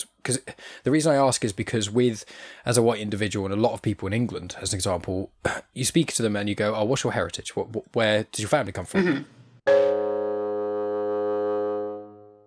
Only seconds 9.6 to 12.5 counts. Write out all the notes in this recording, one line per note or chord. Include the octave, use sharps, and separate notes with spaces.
G#2 C#5